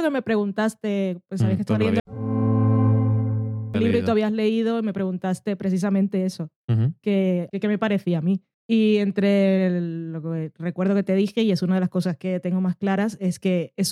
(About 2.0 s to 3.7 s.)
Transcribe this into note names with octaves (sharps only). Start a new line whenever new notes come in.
A2 C4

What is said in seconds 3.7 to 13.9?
el libro y tú habías leído y me preguntaste precisamente eso, Ujú. que, que me parecía a mí. Y entre el- lo que recuerdo que te dije, y es una de las cosas que tengo más claras, es que es